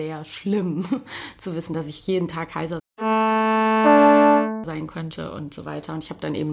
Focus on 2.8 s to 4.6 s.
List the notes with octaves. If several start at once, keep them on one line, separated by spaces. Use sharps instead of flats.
A3
D4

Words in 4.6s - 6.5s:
sein könnte und so weiter. Und ich habe dann eben